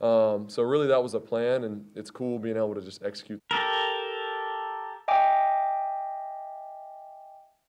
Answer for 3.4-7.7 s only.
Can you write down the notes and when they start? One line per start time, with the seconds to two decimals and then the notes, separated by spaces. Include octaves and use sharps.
3.51 G4 A4 A#4
5.08 D#5 E5 G5 G#5 D6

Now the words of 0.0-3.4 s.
Um, so really, that was a plan, and it's cool being able to just execute